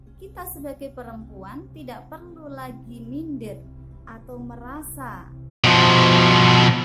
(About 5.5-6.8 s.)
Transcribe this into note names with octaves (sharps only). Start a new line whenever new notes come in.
B2 F3